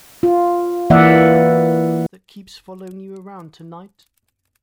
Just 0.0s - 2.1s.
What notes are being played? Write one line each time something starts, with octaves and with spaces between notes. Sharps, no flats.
F4
E3 A#3 D5 E5 F#5